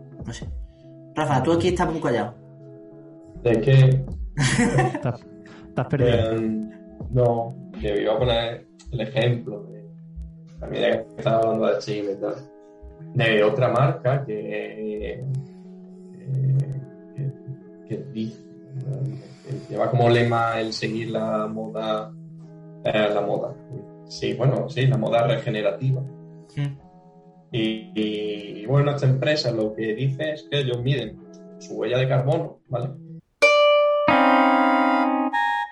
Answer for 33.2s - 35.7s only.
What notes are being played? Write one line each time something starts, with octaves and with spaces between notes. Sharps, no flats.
D5
C4 C#4 D#4 F5 B5
G#5 A#5